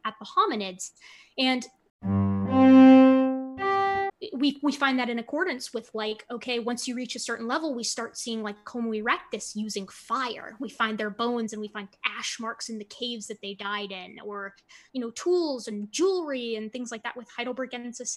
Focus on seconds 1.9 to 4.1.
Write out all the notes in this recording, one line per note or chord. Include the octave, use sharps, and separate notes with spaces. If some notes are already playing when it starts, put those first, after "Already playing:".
G2
C4
G4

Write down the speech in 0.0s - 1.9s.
at the hominids, and